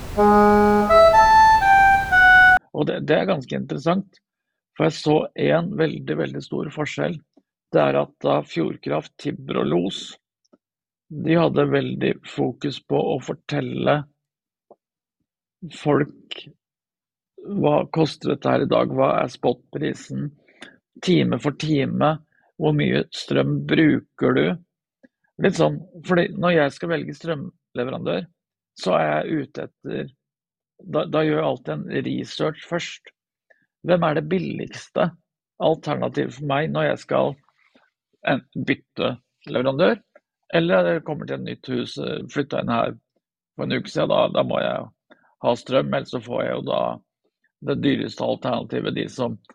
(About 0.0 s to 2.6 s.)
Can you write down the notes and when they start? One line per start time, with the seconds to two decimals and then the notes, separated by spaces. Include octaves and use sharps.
0.17 G#3
0.90 E5
1.13 A5
1.61 G5
2.11 F#5